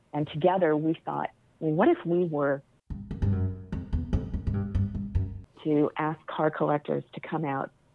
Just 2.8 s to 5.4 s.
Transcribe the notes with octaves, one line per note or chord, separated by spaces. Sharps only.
G2
F#2
G2
F#2
F2
E2
F2
F#2
G#2
G2
G2
G2
F#2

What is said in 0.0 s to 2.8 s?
and together we thought, well, what if we were